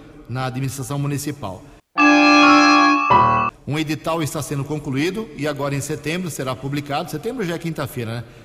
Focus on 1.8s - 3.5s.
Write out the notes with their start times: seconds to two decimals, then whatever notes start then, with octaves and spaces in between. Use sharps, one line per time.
1.98 F3 D4 G5 G#5 D6 E7
2.43 C#6 E6 F6
3.10 D#1 B5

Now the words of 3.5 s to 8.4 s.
Um edital está sendo concluído e agora em setembro será publicado. Setembro já é quinta-feira, né?